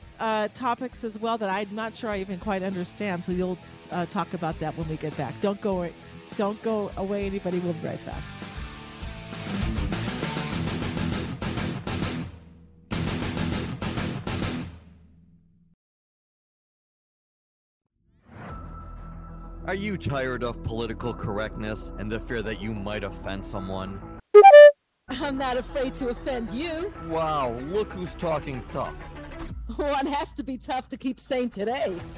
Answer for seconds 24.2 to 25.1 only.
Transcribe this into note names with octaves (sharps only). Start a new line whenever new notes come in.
G#4
G5
D5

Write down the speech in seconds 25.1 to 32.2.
I'm not afraid to offend you. Wow, look who's talking tough. One has to be tough to keep sane today.